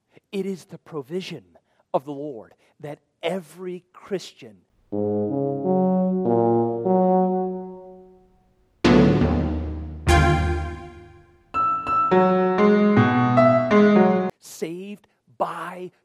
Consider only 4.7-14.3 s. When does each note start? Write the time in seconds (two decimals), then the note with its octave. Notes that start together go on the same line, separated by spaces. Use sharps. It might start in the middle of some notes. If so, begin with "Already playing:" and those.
4.93 G#2
5.30 C#3
5.65 F#3
6.25 A#2
6.86 F#3
8.84 C#2 A2 D3 F3 F#3 B3
9.21 D#2
10.07 G1 D#2 F4 G5 G#6
11.54 E6
11.87 E6
12.11 F#3
12.58 G#3
12.96 B2
13.37 E5
13.71 G#3
13.96 F#3